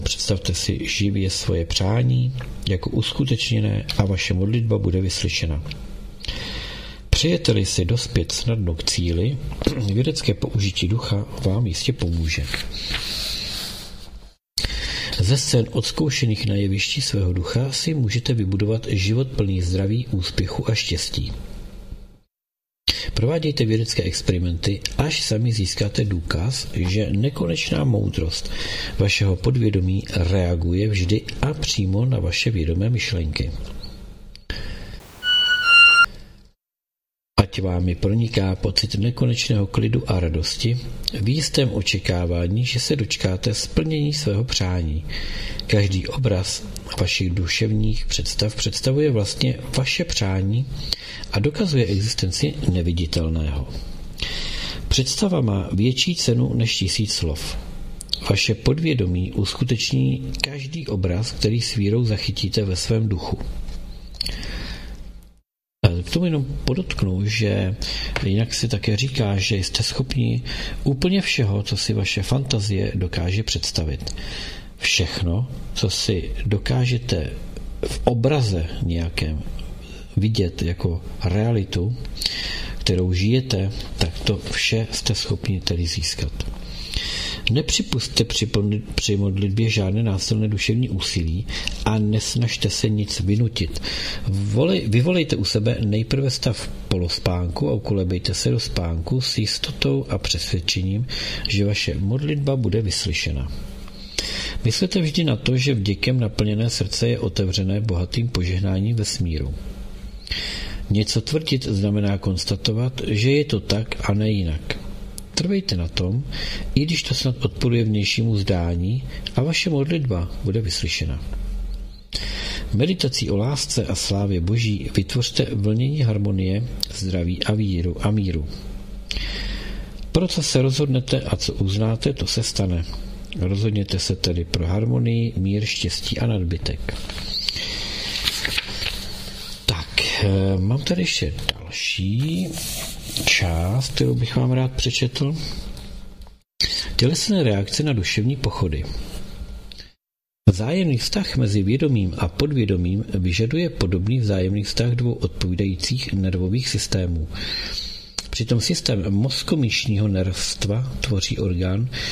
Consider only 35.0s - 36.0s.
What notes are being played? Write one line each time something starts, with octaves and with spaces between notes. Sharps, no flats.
F#6
F6